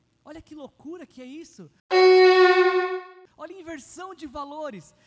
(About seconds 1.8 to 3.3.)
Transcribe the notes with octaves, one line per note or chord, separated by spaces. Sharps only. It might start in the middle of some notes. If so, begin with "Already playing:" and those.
F#4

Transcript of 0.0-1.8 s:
Olha que loucura que é isso.